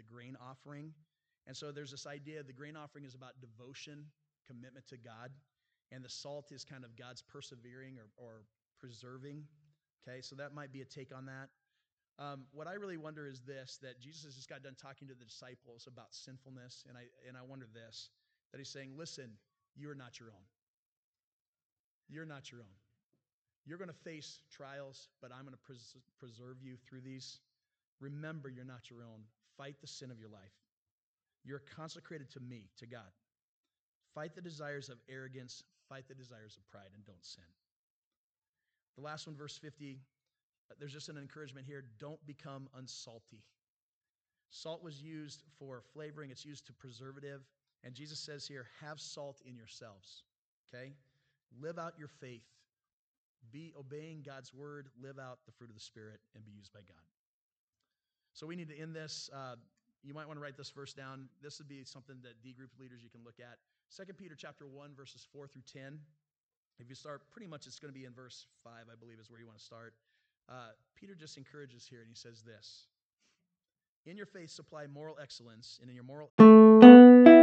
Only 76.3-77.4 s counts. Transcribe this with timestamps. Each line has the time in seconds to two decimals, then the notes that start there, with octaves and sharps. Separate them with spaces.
76.40 A3
76.82 B3
77.26 E4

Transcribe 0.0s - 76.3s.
grain offering. And so there's this idea the grain offering is about devotion, commitment to God, and the salt is kind of God's persevering or, or preserving. Okay, so that might be a take on that. Um, what I really wonder is this that Jesus has just got done talking to the disciples about sinfulness, and I, and I wonder this that he's saying, Listen, you are not your own. You're not your own. You're going to face trials, but I'm going to pres- preserve you through these. Remember, you're not your own. Fight the sin of your life. You're consecrated to me, to God. Fight the desires of arrogance, fight the desires of pride, and don't sin. The last one, verse 50, there's just an encouragement here don't become unsalty. Salt was used for flavoring, it's used to preservative. And Jesus says here, have salt in yourselves. Okay? Live out your faith be obeying God's word, live out the fruit of the Spirit, and be used by God. So we need to end this. Uh, you might want to write this verse down. This would be something that D group leaders you can look at. Second Peter chapter 1, verses 4 through 10. If you start, pretty much it's going to be in verse 5, I believe, is where you want to start. Uh, Peter just encourages here, and he says this In your faith, supply moral excellence, and in your moral